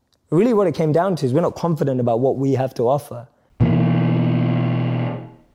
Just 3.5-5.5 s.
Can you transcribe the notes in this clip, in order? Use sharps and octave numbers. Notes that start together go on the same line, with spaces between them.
B2 E3 A#3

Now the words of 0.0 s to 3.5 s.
Really, what it came down to is we're not confident about what we have to offer.